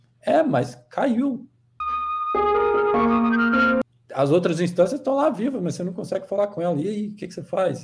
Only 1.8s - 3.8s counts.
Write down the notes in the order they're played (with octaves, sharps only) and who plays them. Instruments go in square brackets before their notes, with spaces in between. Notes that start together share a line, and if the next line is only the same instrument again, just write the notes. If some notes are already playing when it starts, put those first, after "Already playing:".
Already playing: [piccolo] D#6
[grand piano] G#4
A#4
[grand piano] G#4 [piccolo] F6
[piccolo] D#6
[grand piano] A#3 [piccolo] C#6
[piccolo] D#6
D#6
G6
F6
[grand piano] C4 [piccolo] F6